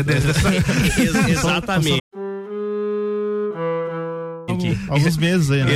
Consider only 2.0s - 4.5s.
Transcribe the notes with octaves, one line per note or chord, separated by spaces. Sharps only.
G3
G#3
E3
E3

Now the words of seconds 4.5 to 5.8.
Alguns, alguns meses aí, né?